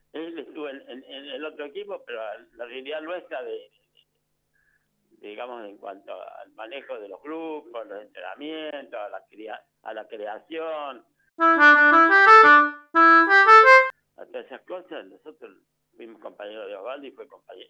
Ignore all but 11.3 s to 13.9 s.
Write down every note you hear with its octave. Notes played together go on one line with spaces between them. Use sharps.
E4
D4
D4
E4
G4
A4
D4
E4
G4
A4
C5